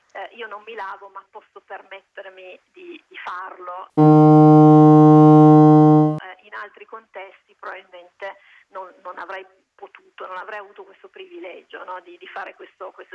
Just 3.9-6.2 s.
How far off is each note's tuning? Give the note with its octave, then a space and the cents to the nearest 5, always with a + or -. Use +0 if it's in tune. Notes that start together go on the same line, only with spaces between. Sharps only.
D#3 -30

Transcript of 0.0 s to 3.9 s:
eh, io non mi lavo ma posso permettermi di, di farlo.